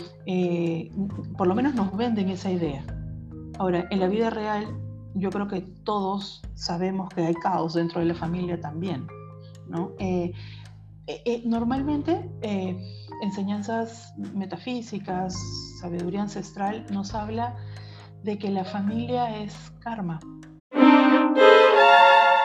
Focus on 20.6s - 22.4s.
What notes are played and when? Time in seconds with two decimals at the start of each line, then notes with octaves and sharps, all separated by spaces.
20.76 C4 D4 D#4
21.38 G#4 A4 B4 C5 D#5
21.76 C#5 F5 A5 A#5